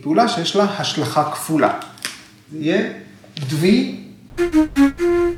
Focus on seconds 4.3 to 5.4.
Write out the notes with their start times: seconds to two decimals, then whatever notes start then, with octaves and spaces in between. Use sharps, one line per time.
4.38 F4
4.53 D#4
4.76 C#4
4.99 F4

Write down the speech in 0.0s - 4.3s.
פעולה שיש לה השלכה כפולה. זה יהיה דבי